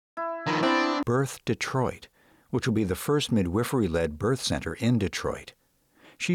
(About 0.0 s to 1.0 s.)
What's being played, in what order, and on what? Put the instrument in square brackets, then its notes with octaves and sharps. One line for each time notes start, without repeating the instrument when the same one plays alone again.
[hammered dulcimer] E4
[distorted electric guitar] D#3 F3 [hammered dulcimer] A#5 B5
[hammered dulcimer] B3 [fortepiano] C4 [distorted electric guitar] D4 [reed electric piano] E4